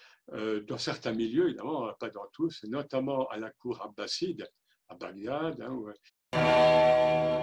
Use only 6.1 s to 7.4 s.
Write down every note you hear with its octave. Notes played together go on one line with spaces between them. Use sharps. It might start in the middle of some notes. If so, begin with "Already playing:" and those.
D#2 B2